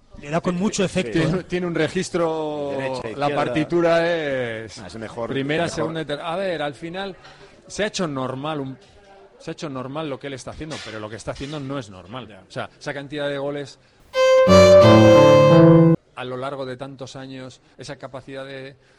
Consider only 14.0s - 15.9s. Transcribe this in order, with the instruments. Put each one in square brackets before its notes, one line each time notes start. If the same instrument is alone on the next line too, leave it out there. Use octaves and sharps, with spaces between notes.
[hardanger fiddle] C5
[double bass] F#2 [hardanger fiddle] D5
[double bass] A2 [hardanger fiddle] C5
[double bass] D3
E3